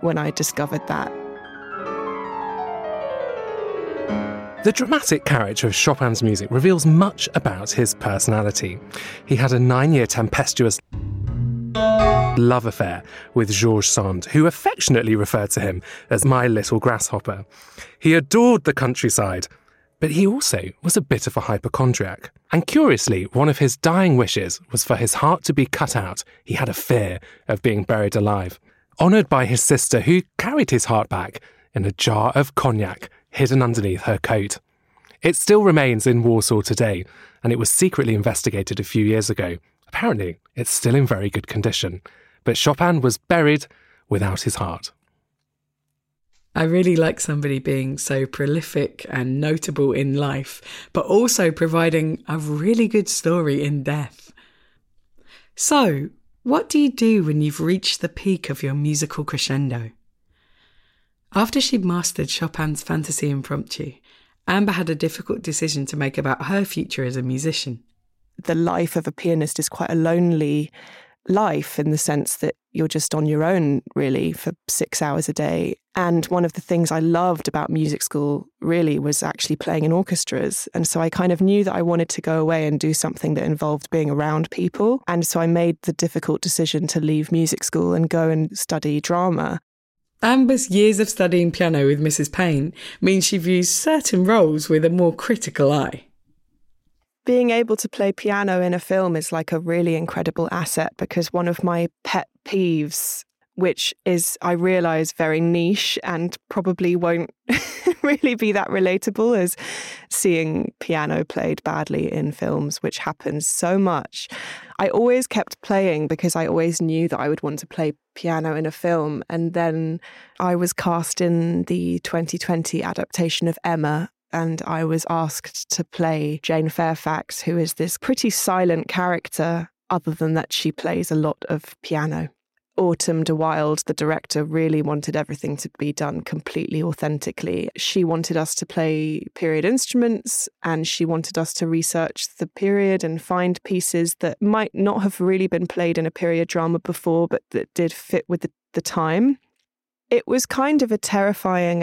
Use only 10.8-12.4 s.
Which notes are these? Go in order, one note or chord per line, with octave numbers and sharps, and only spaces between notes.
C2 G2
B2 A#3
A3 A#3
F#1 B2 F#4 G#4